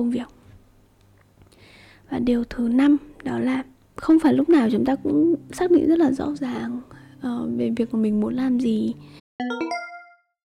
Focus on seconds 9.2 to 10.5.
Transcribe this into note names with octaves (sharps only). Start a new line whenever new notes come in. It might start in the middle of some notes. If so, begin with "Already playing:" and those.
B3
A#4
E4
F5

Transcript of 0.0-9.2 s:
công việc. Và điều thứ năm đó là không phải lúc nào chúng ta cũng xác định rất là rõ ràng uh, về việc của mình muốn làm gì.